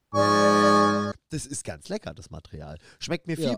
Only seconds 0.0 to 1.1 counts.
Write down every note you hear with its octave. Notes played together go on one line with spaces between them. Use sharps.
G#2 F3 D5 G#5 C#6